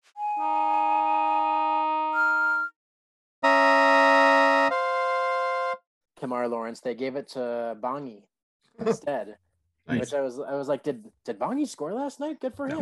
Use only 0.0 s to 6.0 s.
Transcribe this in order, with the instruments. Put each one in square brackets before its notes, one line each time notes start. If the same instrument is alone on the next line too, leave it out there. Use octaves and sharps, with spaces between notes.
[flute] G#5
[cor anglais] D#4
[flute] F6
[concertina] C#4 E5 A#5 D#6
C5 F5